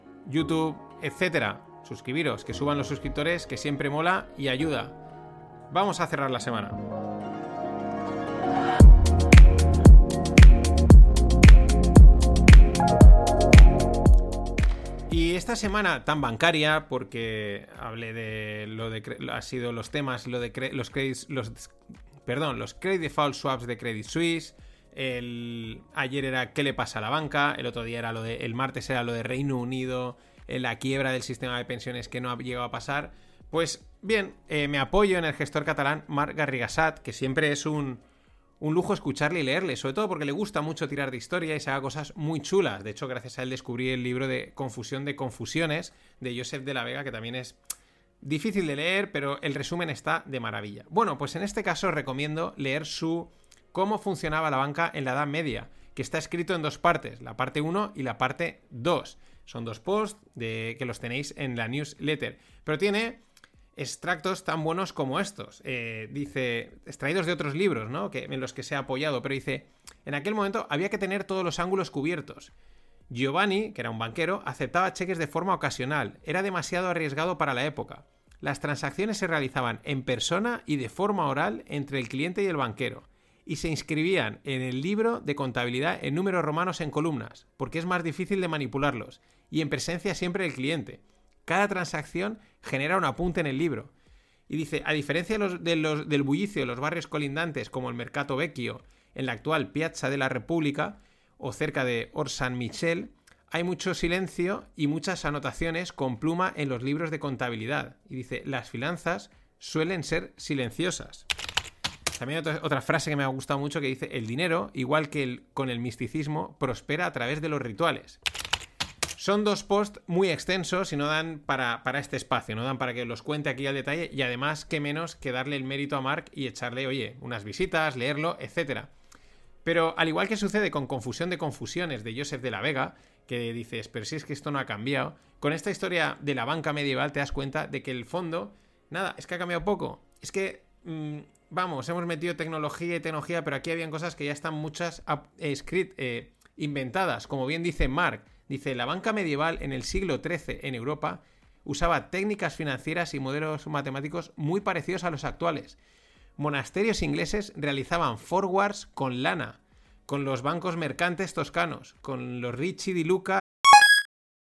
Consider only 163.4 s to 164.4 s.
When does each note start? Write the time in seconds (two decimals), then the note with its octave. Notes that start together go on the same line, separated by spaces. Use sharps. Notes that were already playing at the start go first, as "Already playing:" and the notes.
163.65 C#6
163.73 G#5
163.81 G#6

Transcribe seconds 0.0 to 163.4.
YouTube, etc. Suscribiros, que suban los suscriptores, que siempre mola y ayuda. Vamos a cerrar la semana. Y esta semana tan bancaria, porque hablé de lo de ha sido los temas, lo de los credits, perdón, los credit default swaps de Credit Suisse. El, ayer era qué le pasa a la banca, el otro día era lo de, el martes era lo de Reino Unido, la quiebra del sistema de pensiones que no ha llegado a pasar. Pues bien, eh, me apoyo en el gestor catalán Marc Garrigasat, que siempre es un, un lujo escucharle y leerle, sobre todo porque le gusta mucho tirar de historia y se haga cosas muy chulas. De hecho, gracias a él descubrí el libro de Confusión de Confusiones de Joseph de la Vega, que también es difícil de leer, pero el resumen está de maravilla. Bueno, pues en este caso recomiendo leer su Cómo funcionaba la banca en la Edad Media, que está escrito en dos partes, la parte 1 y la parte 2. Son dos posts de, que los tenéis en la newsletter. Pero tiene extractos tan buenos como estos. Eh, dice, extraídos de otros libros, ¿no? Que, en los que se ha apoyado, pero dice, en aquel momento había que tener todos los ángulos cubiertos. Giovanni, que era un banquero, aceptaba cheques de forma ocasional, era demasiado arriesgado para la época. Las transacciones se realizaban en persona y de forma oral entre el cliente y el banquero, y se inscribían en el libro de contabilidad en números romanos en columnas, porque es más difícil de manipularlos, y en presencia siempre del cliente. Cada transacción genera un apunte en el libro. Y dice, a diferencia del bullicio de los barrios colindantes como el Mercato Vecchio, en la actual Piazza de la República, o cerca de Orsan Michel, hay mucho silencio y muchas anotaciones con pluma en los libros de contabilidad. Y dice, las finanzas suelen ser silenciosas. También otra, otra, frase que me ha gustado mucho que dice, el dinero, igual que con el misticismo, prospera a través de los rituales. Son dos posts muy extensos y no dan para, este espacio, no dan para que los cuente aquí al detalle y además, qué menos que darle el mérito a Mark y echarle, oye, unas visitas, leerlo, etc. Pero al igual que sucede con Confusión de Confusiones de Joseph de la Vega, que dices, pero si es que esto no ha cambiado, con esta historia de la banca medieval te das cuenta de que el fondo, nada, es que ha cambiado poco. Es que, mm, vamos, hemos metido tecnología y tecnología, pero aquí habían cosas que ya están muchas eh, eh, inventadas, como bien dice Mark Dice, la banca medieval en el siglo XIII en Europa usaba técnicas financieras y modelos matemáticos muy parecidos a los actuales. Monasterios ingleses realizaban forwards con lana, con los bancos mercantes toscanos, con los Ricci di Luca